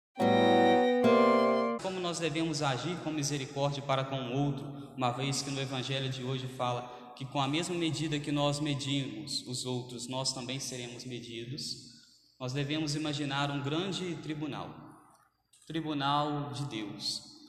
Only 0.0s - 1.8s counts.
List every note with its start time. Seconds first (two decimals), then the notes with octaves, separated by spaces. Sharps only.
0.20 A2 F#3 G3 B3 G5 A#6
1.04 C3 A#3 D5 C6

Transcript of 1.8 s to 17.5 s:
como nós devemos agir com misericórdia para com o outro, uma vez que no Evangelho de hoje fala que com a mesma medida que nós medimos os outros, nós também seremos medidos, nós devemos imaginar um grande tribunal, tribunal de Deus,